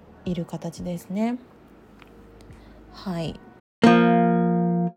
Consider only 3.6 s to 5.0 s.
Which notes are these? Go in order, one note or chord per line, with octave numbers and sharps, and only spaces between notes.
F3 A#3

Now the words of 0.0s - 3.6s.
いる形ですね。はい